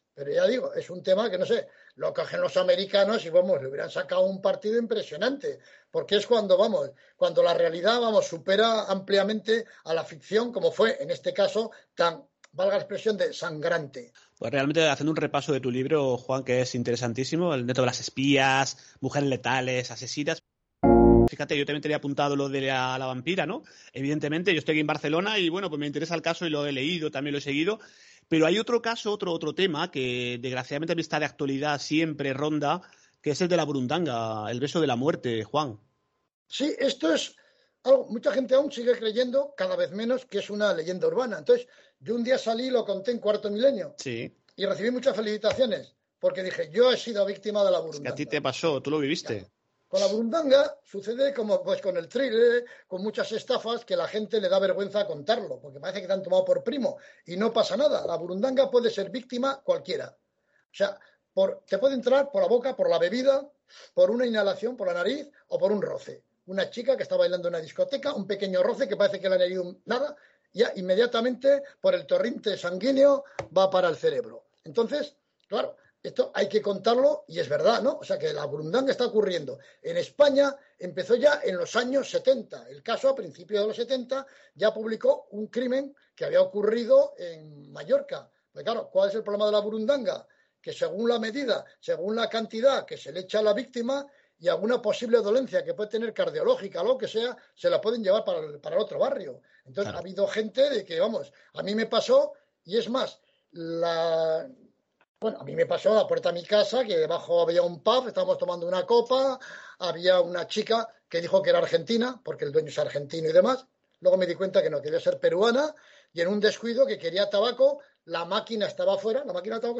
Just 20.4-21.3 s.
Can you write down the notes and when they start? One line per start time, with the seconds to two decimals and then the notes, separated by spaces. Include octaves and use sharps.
20.84 A#1 A#2 C#4 F5